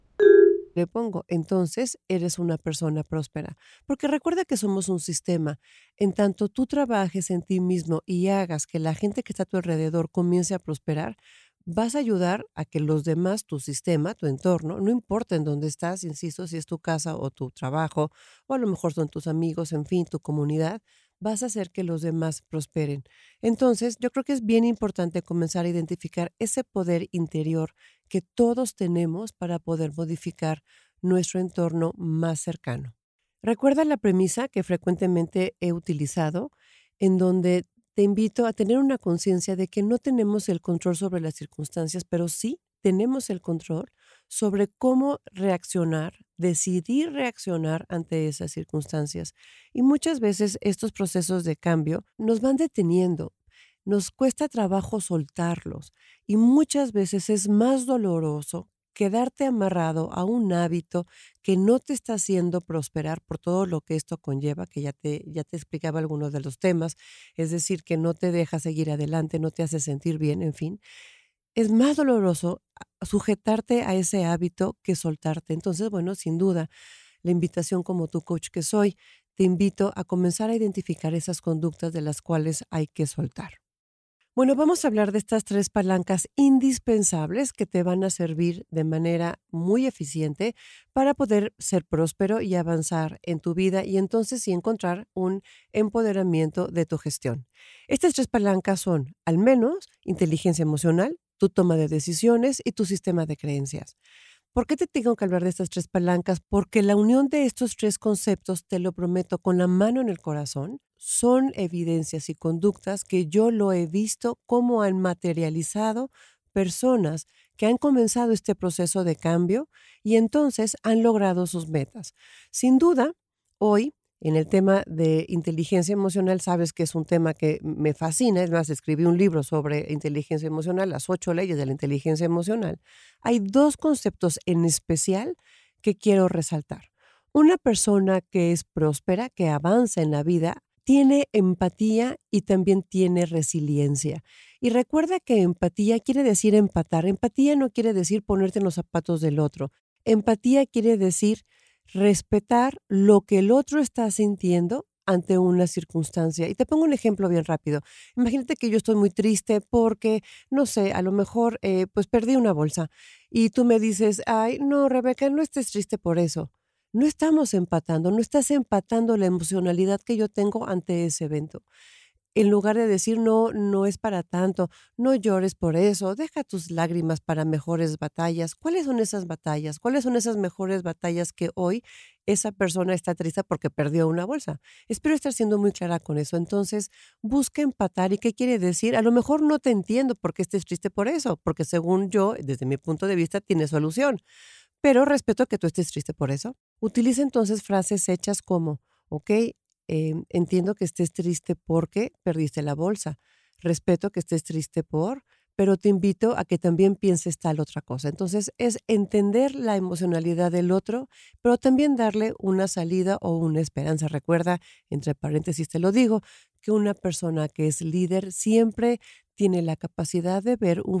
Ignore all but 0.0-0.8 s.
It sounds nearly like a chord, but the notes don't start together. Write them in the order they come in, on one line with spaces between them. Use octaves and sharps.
G#4 G4 F4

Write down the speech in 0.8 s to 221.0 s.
le pongo, entonces eres una persona próspera. Porque recuerda que somos un sistema. En tanto tú trabajes en ti mismo y hagas que la gente que está a tu alrededor comience a prosperar, vas a ayudar a que los demás, tu sistema, tu entorno, no importa en dónde estás, insisto, si es tu casa o tu trabajo, o a lo mejor son tus amigos, en fin, tu comunidad, vas a hacer que los demás prosperen. Entonces, yo creo que es bien importante comenzar a identificar ese poder interior que todos tenemos para poder modificar nuestro entorno más cercano. Recuerda la premisa que frecuentemente he utilizado, en donde te invito a tener una conciencia de que no tenemos el control sobre las circunstancias, pero sí tenemos el control sobre cómo reaccionar, decidir reaccionar ante esas circunstancias. Y muchas veces estos procesos de cambio nos van deteniendo, nos cuesta trabajo soltarlos y muchas veces es más doloroso quedarte amarrado a un hábito que no te está haciendo prosperar por todo lo que esto conlleva, que ya te, ya te explicaba algunos de los temas, es decir, que no te deja seguir adelante, no te hace sentir bien, en fin es más doloroso sujetarte a ese hábito que soltarte. Entonces, bueno, sin duda, la invitación como tu coach que soy, te invito a comenzar a identificar esas conductas de las cuales hay que soltar. Bueno, vamos a hablar de estas tres palancas indispensables que te van a servir de manera muy eficiente para poder ser próspero y avanzar en tu vida y entonces sí encontrar un empoderamiento de tu gestión. Estas tres palancas son, al menos, inteligencia emocional, tu toma de decisiones y tu sistema de creencias. ¿Por qué te tengo que hablar de estas tres palancas? Porque la unión de estos tres conceptos, te lo prometo, con la mano en el corazón, son evidencias y conductas que yo lo he visto cómo han materializado personas que han comenzado este proceso de cambio y entonces han logrado sus metas. Sin duda, hoy en el tema de inteligencia emocional, sabes que es un tema que me fascina. Es más, escribí un libro sobre inteligencia emocional, las ocho leyes de la inteligencia emocional. Hay dos conceptos en especial que quiero resaltar. Una persona que es próspera, que avanza en la vida, tiene empatía y también tiene resiliencia. Y recuerda que empatía quiere decir empatar. Empatía no quiere decir ponerte en los zapatos del otro. Empatía quiere decir respetar lo que el otro está sintiendo ante una circunstancia. Y te pongo un ejemplo bien rápido. Imagínate que yo estoy muy triste porque, no sé, a lo mejor eh, pues perdí una bolsa y tú me dices, ay, no, Rebeca, no estés triste por eso. No estamos empatando, no estás empatando la emocionalidad que yo tengo ante ese evento en lugar de decir, no, no es para tanto, no llores por eso, deja tus lágrimas para mejores batallas. ¿Cuáles son esas batallas? ¿Cuáles son esas mejores batallas que hoy esa persona está triste porque perdió una bolsa? Espero estar siendo muy clara con eso. Entonces, busca empatar. ¿Y qué quiere decir? A lo mejor no te entiendo por qué estés triste por eso, porque según yo, desde mi punto de vista, tiene solución. Pero respeto que tú estés triste por eso. Utiliza entonces frases hechas como, ok, Em, entiendo que estés triste porque perdiste la bolsa. Respeto que estés triste por, pero te invito a que también pienses tal otra cosa. Entonces es entender la emocionalidad del otro, pero también darle una salida o una esperanza. Recuerda, entre paréntesis te lo digo, que una persona que es líder siempre tiene la capacidad de ver un